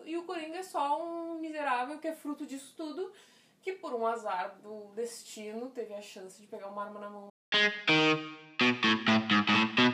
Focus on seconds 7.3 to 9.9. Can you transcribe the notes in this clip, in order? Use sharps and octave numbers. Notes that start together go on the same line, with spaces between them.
G#3
D#3
B2
A2
A2
G#2
G#2
A2
B2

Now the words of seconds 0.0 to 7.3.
E o Coringa é só um miserável que é fruto disso tudo. Que por um azar do destino teve a chance de pegar uma arma na mão